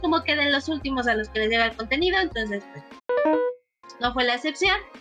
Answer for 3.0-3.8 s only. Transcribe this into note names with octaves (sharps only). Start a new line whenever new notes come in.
B4
D5
D#4
B4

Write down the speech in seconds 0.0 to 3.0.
como que de los últimos a los que les llega el contenido, entonces pues